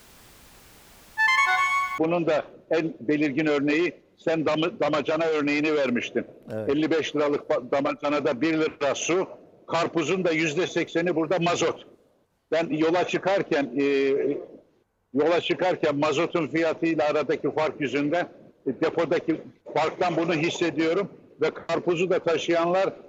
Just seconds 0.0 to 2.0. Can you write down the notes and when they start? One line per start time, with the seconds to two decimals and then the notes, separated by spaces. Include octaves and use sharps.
1.18 A5
1.28 C6
1.38 C#6
1.48 F#5
1.57 C#6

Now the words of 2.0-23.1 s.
bunun da en belirgin örneği sen damı, damacana örneğini vermiştin. 55 liralık damacanada 1 lira su, karpuzun da yüzde sekseni burada mazot. Ben yola çıkarken e, yola çıkarken mazotun fiyatıyla aradaki fark yüzünden e, depodaki farktan bunu hissediyorum ve karpuzu da taşıyanlar